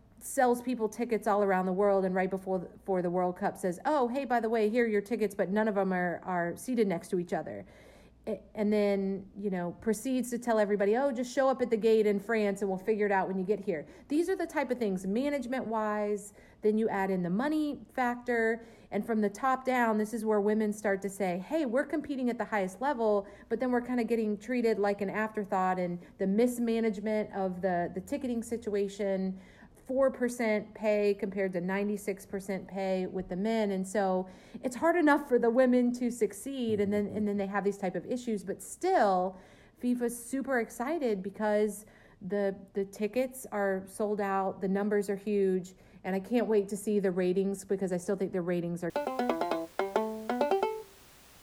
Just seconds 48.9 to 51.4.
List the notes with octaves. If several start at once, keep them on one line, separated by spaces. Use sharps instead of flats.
D4
C4
B3
E3
F3
E3
G3
A3
B3
D4
G4
A4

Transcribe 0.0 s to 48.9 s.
sells people tickets all around the world and right before for the World Cup says, "Oh, hey, by the way, here are your tickets, but none of them are are seated next to each other." And then you know proceeds to tell everybody oh just show up at the gate in france and we'll figure it out when you get here. These are the type of things management wise then you add in the money factor. And from the top down this is where women start to say hey we're competing at the highest level but then we're kind of getting treated like an afterthought and the mismanagement of the the ticketing situation 4% pay compared to 96% pay with the men. And so it's hard enough for the women to succeed and then and then they have these type of issues. But still FIFA's super excited because the the tickets are sold out the numbers are huge and I can't wait to see the ratings because I still think the ratings are